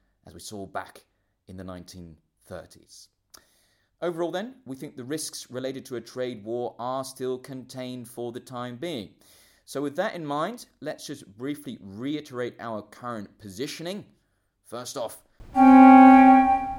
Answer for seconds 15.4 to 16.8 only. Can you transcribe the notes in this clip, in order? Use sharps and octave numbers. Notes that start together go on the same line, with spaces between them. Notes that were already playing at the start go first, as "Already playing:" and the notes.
C4 C#4 G5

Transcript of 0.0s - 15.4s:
as we saw back in the 1930s. Overall, then, we think the risks related to a trade war are still contained for the time being. So, with that in mind, let's just briefly reiterate our current positioning. First off,